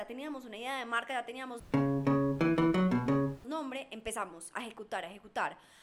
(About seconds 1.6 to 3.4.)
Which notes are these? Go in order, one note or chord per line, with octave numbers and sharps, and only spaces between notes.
C#3
C#3
E3
E3
F#3
B2
C#3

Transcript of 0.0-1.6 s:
ya teníamos una idea de marca, ya teníamos